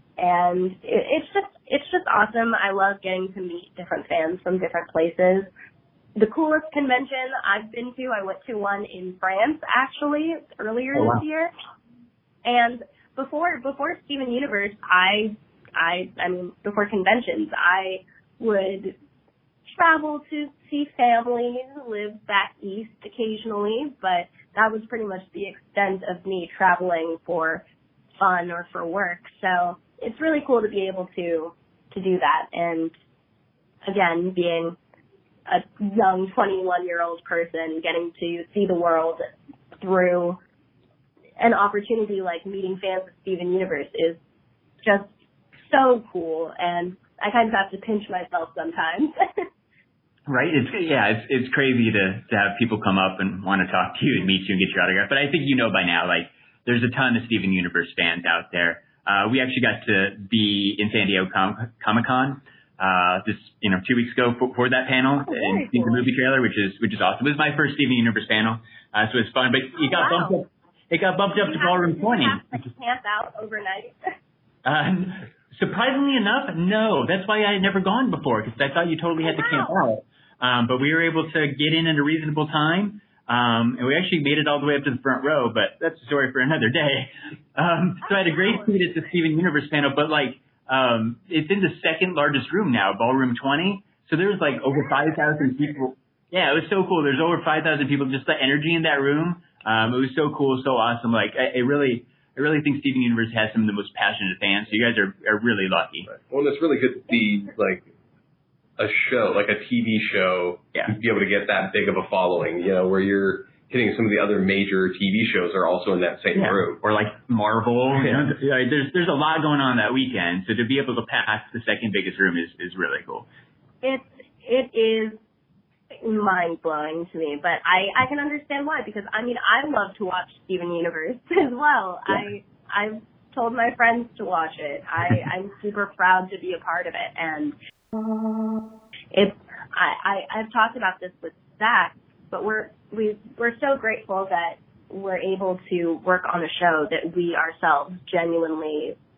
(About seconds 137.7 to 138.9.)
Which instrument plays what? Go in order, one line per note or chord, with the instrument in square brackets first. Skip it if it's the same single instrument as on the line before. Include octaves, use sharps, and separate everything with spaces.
[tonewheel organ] A3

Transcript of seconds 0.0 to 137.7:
and it, it's just it's just awesome. I love getting to meet different fans from different places. The coolest convention I've been to, I went to one in France actually earlier Oh, wow. this year, and before before Steven Universe, I I I mean before conventions, I would travel to see family who live back east occasionally, but that was pretty much the extent of me traveling for fun or for work. So it's really cool to be able to to do that and again being a young 21 year old person getting to see the world through an opportunity like meeting fans of Steven Universe is just so cool and I kind of have to pinch myself sometimes. Right? It's yeah, it's it's crazy to to have people come up and want to talk to you and meet you and get your autograph. But I think you know by now, like there's a ton of Steven Universe fans out there. Uh, we actually got to be in San Diego Com- Comic Con uh, this you know two weeks ago for, for that panel Oh, and see the movie trailer, which is which is awesome. It was my first Steven Universe panel, uh, so it was fun. But it got Oh, wow. bumped up. It got bumped up to ballroom you twenty. have to camp out overnight. Uh, surprisingly enough, no. That's why I had never gone before because I thought you totally had to camp out. Um, but we were able to get in at a reasonable time. Um, and we actually made it all the way up to the front row, but that's a story for another day. Um, so I had a great seat at the Steven Universe panel, but like, um, it's in the second largest room now, ballroom 20. So there was like over 5,000 people. Yeah, it was so cool. There's over 5,000 people. Just the energy in that room. Um, it was so cool, so awesome. Like, I, I really, I really think Steven Universe has some of the most passionate fans. So you guys are, are really lucky. Well, it's really good to see like a show, like a TV show, Yeah. be able to get that big of a following. You know, where you're hitting some of the other major TV shows are also in that same Yeah. room. Or like Marvel. You Yeah. know, there's there's a lot going on that weekend. So to be able to pack the second biggest room is is really cool. it's it is mind blowing to me, but I I can understand why because I mean I love to watch Steven Universe as well. I I've told my friends to watch it. I I'm super proud to be a part of it, and